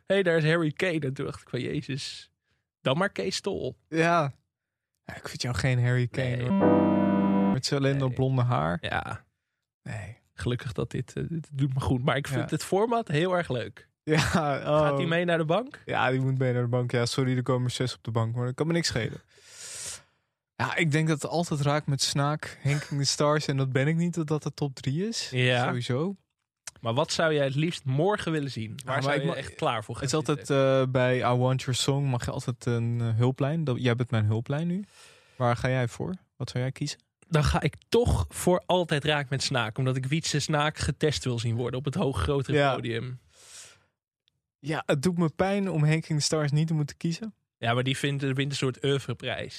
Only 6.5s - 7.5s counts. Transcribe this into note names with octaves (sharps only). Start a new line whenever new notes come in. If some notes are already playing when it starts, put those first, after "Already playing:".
Already playing: G3
G2 E3 B3 D#4